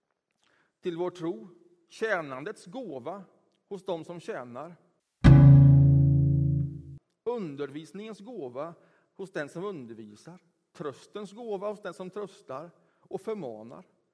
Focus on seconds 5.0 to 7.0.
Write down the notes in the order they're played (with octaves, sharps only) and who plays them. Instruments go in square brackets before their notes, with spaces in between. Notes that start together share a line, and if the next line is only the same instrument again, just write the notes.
[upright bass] E2 C#3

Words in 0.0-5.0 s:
till vår tro, tjänandets gåva hos dem som tjänar,